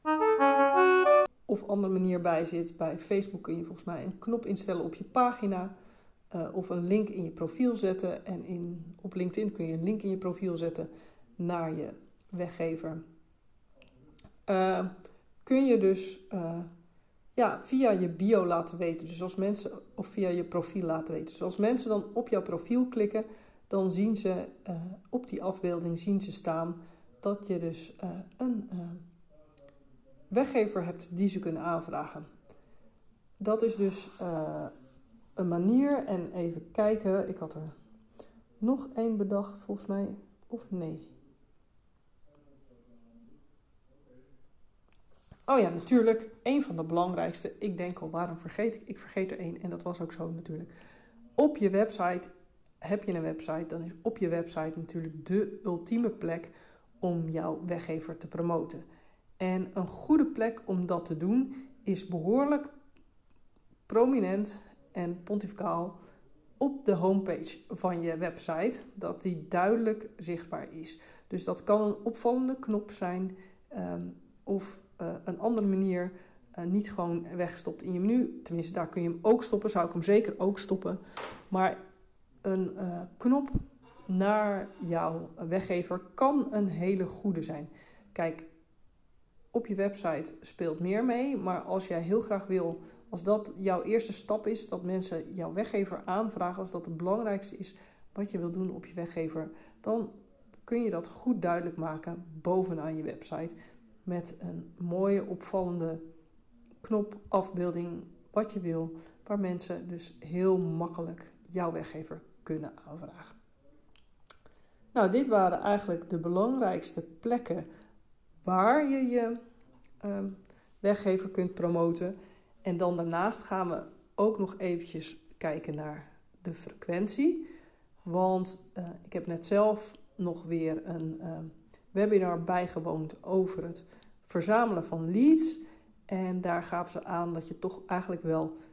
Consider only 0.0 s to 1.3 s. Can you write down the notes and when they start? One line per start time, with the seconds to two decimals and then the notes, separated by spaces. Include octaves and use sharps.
0.06 D#4
0.20 A4
0.39 C#4
0.58 C#4
0.75 F#4
1.06 D5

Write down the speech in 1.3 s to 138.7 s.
of andere manier bij zit, bij Facebook kun je volgens mij een knop instellen op je pagina. Uh, of een link in je profiel zetten. En in, op LinkedIn kun je een link in je profiel zetten naar je weggever. Uh, kun je dus uh, ja, via je bio laten weten. Dus als mensen, of via je profiel laten weten. Dus als mensen dan op jouw profiel klikken, dan zien ze op die afbeelding zien ze staan dat je dus een weggever hebt die ze kunnen aanvragen. Dat is dus een manier. En even kijken, ik had er nog één bedacht volgens mij. Of nee. Oh ja, natuurlijk. Een van de belangrijkste. Ik denk al, waarom vergeet ik? Ik vergeet er één. En dat was ook zo natuurlijk. Op je website, heb je een website, dan is op je website natuurlijk de ultieme plek om jouw weggever te promoten. En een goede plek om dat te doen is behoorlijk prominent en pontificaal op de homepage van je website, dat die duidelijk zichtbaar is. Dus dat kan een opvallende knop zijn um, of uh, een andere manier. Uh, niet gewoon weggestopt in je menu. Tenminste, daar kun je hem ook stoppen. Zou ik hem zeker ook stoppen. Maar een uh, knop naar jouw weggever kan een hele goede zijn. Kijk, op je website speelt meer mee. Maar als jij heel graag wil als dat jouw eerste stap is, dat mensen jouw weggever aanvragen, als dat het belangrijkste is wat je wil doen op je weggever, dan kun je dat goed duidelijk maken bovenaan je website met een mooie opvallende knop, afbeelding, wat je wil, waar mensen dus heel makkelijk jouw weggever kunnen aanvragen. Nou, dit waren eigenlijk de belangrijkste plekken waar je je uh, weggever kunt promoten. En dan daarnaast gaan we ook nog eventjes kijken naar de frequentie. Want uh, ik heb net zelf nog weer een uh, webinar bijgewoond over het verzamelen van leads. En daar gaven ze aan dat je toch eigenlijk wel